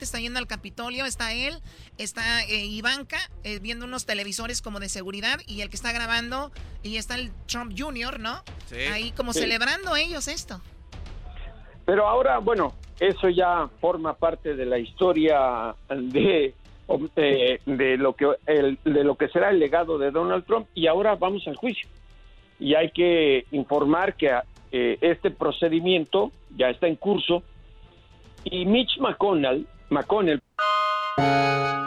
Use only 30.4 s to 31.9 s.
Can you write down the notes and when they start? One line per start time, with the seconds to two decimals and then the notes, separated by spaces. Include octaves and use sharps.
30.59 D#5 C6 D#6 F#6
31.18 C#3 A4 F5 F#5 G#5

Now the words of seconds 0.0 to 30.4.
está yendo al Capitolio. Está él, está eh, Ivanka eh, viendo unos televisores como de seguridad y el que está grabando y está el Trump Jr., ¿no? Sí. Ahí como Sí. celebrando ellos esto. Pero ahora, bueno, eso ya forma parte de la historia de, de, de lo que el, de lo que será el legado de Donald Trump y ahora vamos al juicio. Y hay que informar que eh, este procedimiento ya está en curso y Mitch McConnell, McConnell,